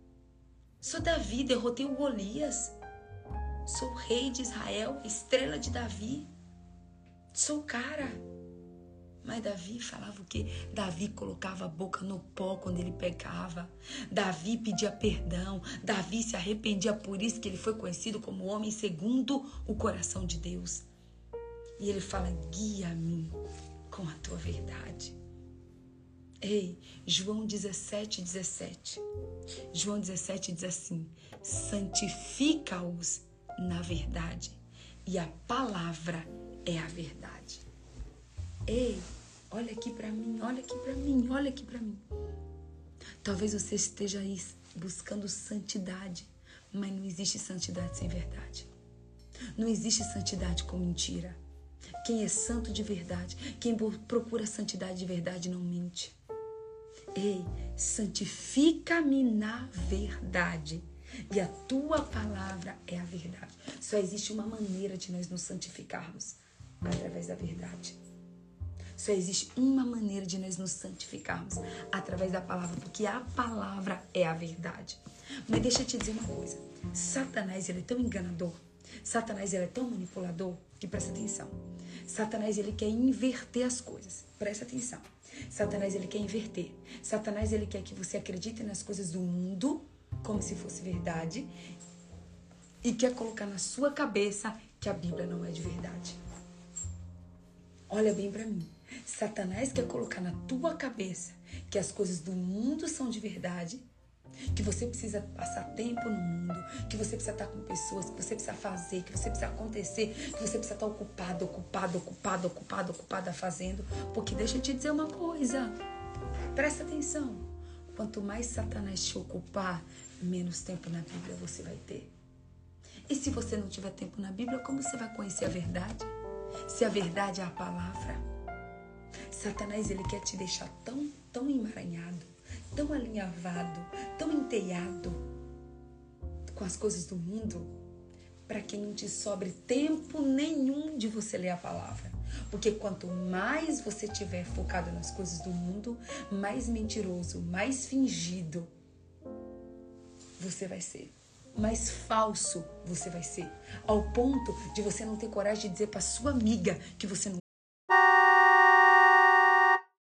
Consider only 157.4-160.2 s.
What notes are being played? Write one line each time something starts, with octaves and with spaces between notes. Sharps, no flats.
F#4 G4 A#5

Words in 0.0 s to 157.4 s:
Sou Davi, derrotei o Golias. Sou rei de Israel, estrela de Davi. Sou cara. Mas Davi falava o quê? Davi colocava a boca no pó quando ele pecava. Davi pedia perdão. Davi se arrependia por isso que ele foi conhecido como homem segundo o coração de Deus. E ele fala: guia-me com a tua verdade. Ei, João 17, 17. João 17 diz assim: santifica-os na verdade, e a palavra é a verdade. Ei, olha aqui para mim, olha aqui para mim, olha aqui para mim. Talvez você esteja aí buscando santidade, mas não existe santidade sem verdade. Não existe santidade com mentira. Quem é santo de verdade, quem procura santidade de verdade não mente. Ei, santifica-me na verdade. E a tua palavra é a verdade. Só existe uma maneira de nós nos santificarmos através da verdade. Só existe uma maneira de nós nos santificarmos através da palavra, porque a palavra é a verdade. Mas deixa eu te dizer uma coisa: Satanás ele é tão enganador, Satanás ele é tão manipulador que presta atenção. Satanás ele quer inverter as coisas. Presta atenção. Satanás ele quer inverter. Satanás ele quer que você acredite nas coisas do mundo como se fosse verdade e quer colocar na sua cabeça que a Bíblia não é de verdade. Olha bem para mim. Satanás quer colocar na tua cabeça que as coisas do mundo são de verdade, que você precisa passar tempo no mundo, que você precisa estar com pessoas, que você precisa fazer, que você precisa acontecer, que você precisa estar ocupado, ocupado, ocupado, ocupado, ocupada fazendo. Porque deixa eu te dizer uma coisa. Presta atenção. Quanto mais Satanás te ocupar, menos tempo na Bíblia você vai ter. E se você não tiver tempo na Bíblia, como você vai conhecer a verdade? Se a verdade é a palavra. Satanás ele quer te deixar tão, tão emaranhado, tão alinhavado, tão enteado com as coisas do mundo, para que não te sobre tempo nenhum de você ler a palavra. Porque quanto mais você tiver focado nas coisas do mundo, mais mentiroso, mais fingido você vai ser mais falso você vai ser, ao ponto de você não ter coragem de dizer para sua amiga que você não